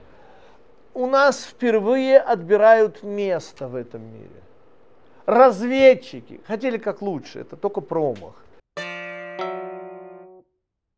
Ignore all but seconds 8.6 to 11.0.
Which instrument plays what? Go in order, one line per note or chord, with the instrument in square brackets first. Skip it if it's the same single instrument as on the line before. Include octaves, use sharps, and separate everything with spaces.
[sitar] F3 D5
[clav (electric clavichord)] F#3 E5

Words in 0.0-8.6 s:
У нас впервые отбирают место в этом мире. Разведчики хотели как лучше, это только промах.